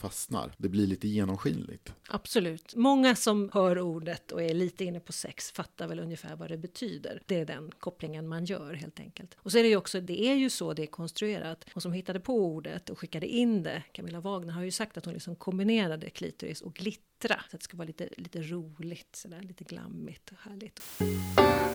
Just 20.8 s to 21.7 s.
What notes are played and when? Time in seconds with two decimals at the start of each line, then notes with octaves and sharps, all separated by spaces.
21.00 F#2 G#4
21.38 D#2 B2 C4 D4 G4 A5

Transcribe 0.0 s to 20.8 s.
fastnar? Det blir lite genomskinligt. Absolut. Många som hör ordet och är lite inne på sex fattar väl ungefär vad det betyder. Det är den kopplingen man gör helt enkelt. Och så är det ju också, det är ju så det är konstruerat. Hon som hittade på ordet och skickade in det, Camilla Wagner, har ju sagt att hon liksom kombinerade klitoris och glitter glittra. Så att det ska vara lite, lite roligt, sådär, lite glammigt och härligt.